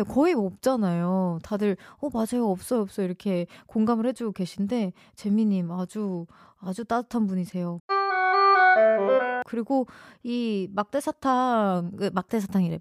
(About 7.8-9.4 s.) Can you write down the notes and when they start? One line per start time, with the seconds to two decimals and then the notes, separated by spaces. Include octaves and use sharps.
7.90 G4
8.11 F#4
8.33 G4
8.55 F#4
8.76 A3
8.98 G3
9.08 C4
9.19 B3